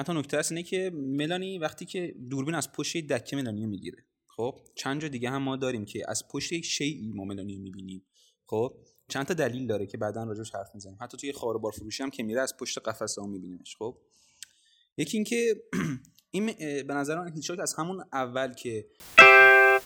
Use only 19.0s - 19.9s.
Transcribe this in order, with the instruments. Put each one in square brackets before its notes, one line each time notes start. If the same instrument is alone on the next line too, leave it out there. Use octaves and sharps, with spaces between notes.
[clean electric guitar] G4 C5 E5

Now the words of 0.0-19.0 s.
تا نکته هست اینه که ملانی وقتی که دوربین از پشت دکه ملانی می‌گیره خب چند جا دیگه هم ما داریم که از پشت یک شیعی ما ملانی می‌بینیم. خب چند تا دلیل داره که بعدا راجعش حرف می‌زنیم. حتی توی خار بار فروشی هم که میره از پشت قفسه ها میبینیمش. خب یکی اینکه این به نظر من هیچاک از همون اول که